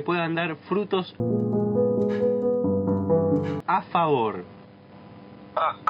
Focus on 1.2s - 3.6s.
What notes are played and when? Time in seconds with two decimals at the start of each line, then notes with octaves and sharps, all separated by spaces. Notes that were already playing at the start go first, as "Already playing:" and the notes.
Already playing: A#2 F3 B3
1.30 G#3
1.53 G#3
1.75 B3
1.97 G#3
2.20 B3
2.42 B3
2.64 G2
2.87 G2
3.09 E3
3.31 D3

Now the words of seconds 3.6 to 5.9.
a favor.